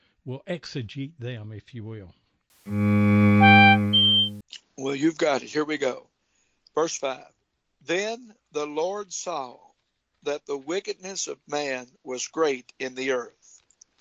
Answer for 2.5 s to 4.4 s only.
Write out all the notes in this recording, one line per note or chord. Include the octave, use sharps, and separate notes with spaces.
G#2
G5
G7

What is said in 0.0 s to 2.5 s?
we'll exegete them, if you will.